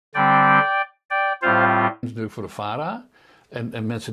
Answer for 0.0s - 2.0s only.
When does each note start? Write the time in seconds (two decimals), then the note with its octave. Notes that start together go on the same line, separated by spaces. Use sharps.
0.15 D3 G3 C4 D5 G5
1.10 D5 G5
1.42 A2 G3 C4 F4 C5 F5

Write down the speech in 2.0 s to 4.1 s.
natuurlijk voor de VARA. En, en mensen